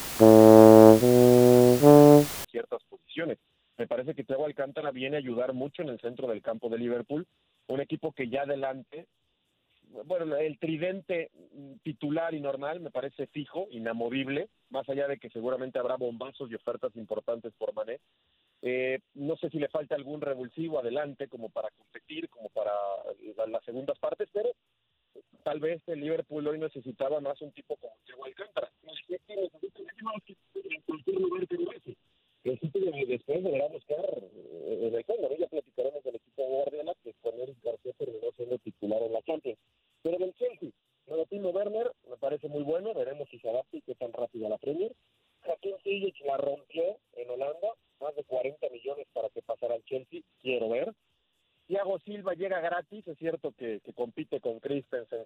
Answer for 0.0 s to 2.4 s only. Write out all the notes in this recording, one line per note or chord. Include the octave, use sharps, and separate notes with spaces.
A2
B2
D3